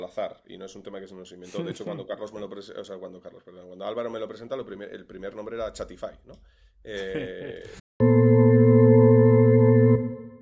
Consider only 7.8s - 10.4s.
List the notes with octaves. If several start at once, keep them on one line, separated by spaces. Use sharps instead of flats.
A#2 A#3 B3 A4 C5